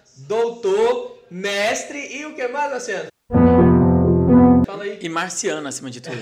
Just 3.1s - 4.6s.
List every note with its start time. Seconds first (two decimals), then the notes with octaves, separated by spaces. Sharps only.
3.34 F2 B3
3.58 C3 F3
3.82 F2
4.04 C3 F3
4.28 F2 B3